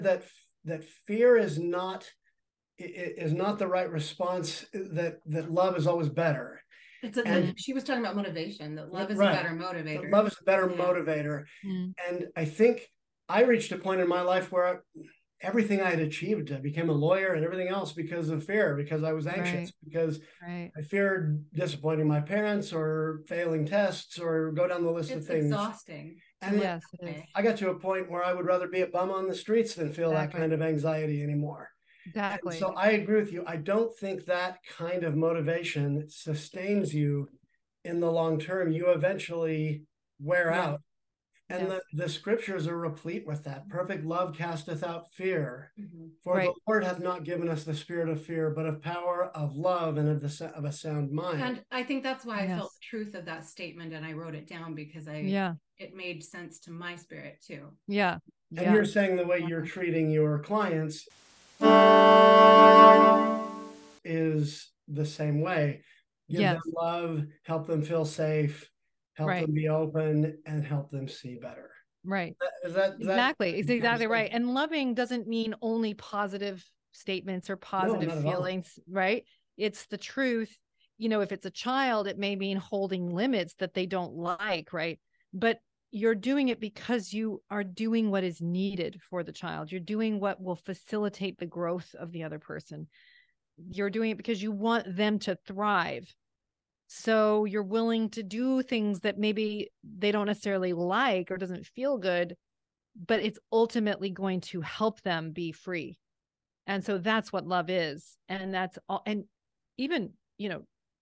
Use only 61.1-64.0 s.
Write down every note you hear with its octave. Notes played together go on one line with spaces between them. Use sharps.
G3 A3 D4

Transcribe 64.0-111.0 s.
is the same way. Give Yes. them love, help them feel safe, help Right. them be open, and help them see better. Right. Is that, is that exactly. It's exactly right. And loving doesn't mean only positive statements or positive all. feelings right? It's the truth. You know if it's a child it may mean holding limits that they don't like right? But you're doing it because you are doing what is needed for the child. You're doing what will facilitate the growth of the other person. You're doing it because you want them to thrive so you're willing to do things that maybe they don't necessarily like or doesn't feel good but it's ultimately going to help them be free. And so that's what love is. And that's all and even you know